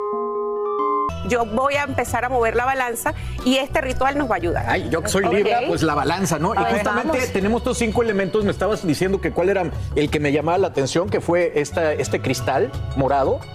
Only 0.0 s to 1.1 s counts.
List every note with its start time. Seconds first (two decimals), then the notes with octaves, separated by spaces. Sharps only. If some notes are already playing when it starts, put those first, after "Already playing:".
Already playing: G#4 C6
0.13 A#3
0.35 G#4
0.56 G#4
0.65 D6
0.79 D4 C6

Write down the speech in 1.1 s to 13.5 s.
yo voy a empezar a mover la balanza y este ritual nos va a ayudar. Ay, yo que soy Ok. Libra, pues la balanza, ¿no? Y justamente tenemos estos cinco elementos. Me estabas diciendo que cuál era el que me llamaba la atención, que fue esta, este cristal morado,